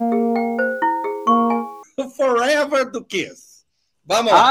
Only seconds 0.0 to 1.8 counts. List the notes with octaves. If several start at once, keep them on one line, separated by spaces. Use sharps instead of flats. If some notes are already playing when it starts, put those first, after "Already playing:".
Already playing: A#3
G#4
G5
C5
E4
G#4
A#3 C#6
G#5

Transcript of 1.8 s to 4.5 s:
Forever do Kiss. Vamos lá.